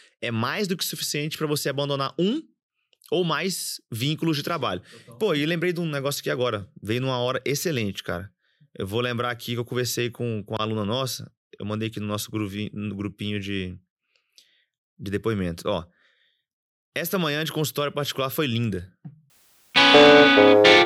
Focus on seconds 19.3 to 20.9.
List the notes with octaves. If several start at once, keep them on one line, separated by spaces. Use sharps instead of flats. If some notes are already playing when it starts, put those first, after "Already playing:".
B3 C#4 B4
D3
G#2
F4 G4 A4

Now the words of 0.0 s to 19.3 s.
É mais do que suficiente para você abandonar um ou mais vínculos de trabalho. Total. Pô, e lembrei de um negócio aqui agora. Veio numa hora excelente, cara. Eu vou lembrar aqui que eu conversei com, com uma aluna nossa, eu mandei aqui no nosso grupinho, no grupinho de, de depoimentos. Ó, esta manhã de consultório particular foi linda.